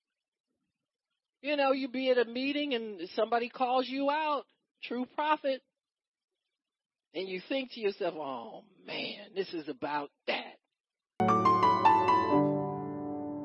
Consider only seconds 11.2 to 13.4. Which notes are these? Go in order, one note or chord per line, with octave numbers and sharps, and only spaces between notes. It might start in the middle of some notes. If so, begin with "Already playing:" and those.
Already playing: A2 F#3 A3 F#5
D6
C6
B5
A5
B5
D3 G3 D4